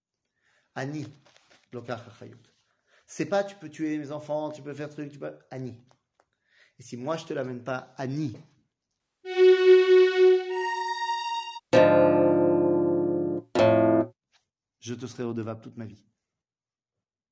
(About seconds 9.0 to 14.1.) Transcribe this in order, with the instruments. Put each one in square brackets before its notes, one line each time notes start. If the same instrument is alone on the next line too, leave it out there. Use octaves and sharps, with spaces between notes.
[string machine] F#4
A#5
[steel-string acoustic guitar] G#2 D3 F3
F2 A2